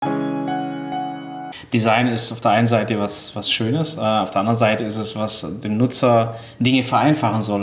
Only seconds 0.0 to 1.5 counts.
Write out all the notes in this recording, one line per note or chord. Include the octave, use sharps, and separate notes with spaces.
C#3 E3 G#3 C#4 G#5
F#5
F#5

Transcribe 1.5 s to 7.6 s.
Design ist auf der einen Seite was, was Schönes, äh, auf der anderen Seite ist es, was dem Nutzer Dinge vereinfachen soll.